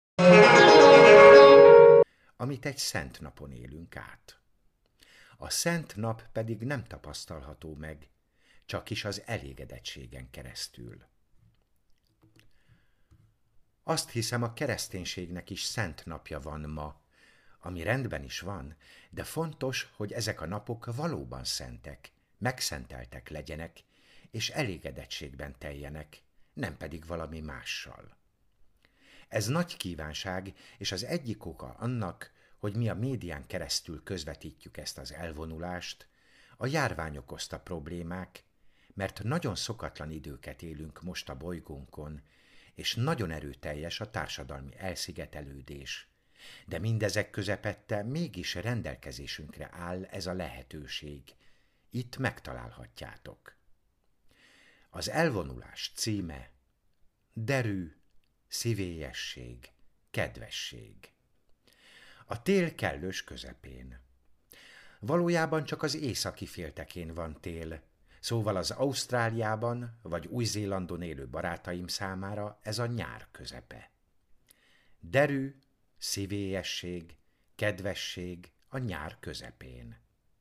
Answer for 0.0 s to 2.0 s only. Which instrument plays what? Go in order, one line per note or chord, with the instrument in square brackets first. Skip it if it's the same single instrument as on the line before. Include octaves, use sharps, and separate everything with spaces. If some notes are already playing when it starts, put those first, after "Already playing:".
[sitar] F3
G#3
[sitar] A#3 [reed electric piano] G#4
[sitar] F4
[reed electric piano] G#4
[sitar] D#4 [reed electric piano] A#4
[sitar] C#4 [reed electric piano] C#5
[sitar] A#3
[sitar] G#3 [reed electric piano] D#5
[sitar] A#3 [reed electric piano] C#5
[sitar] C#4 [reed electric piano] C#5
[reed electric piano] A#4
A#4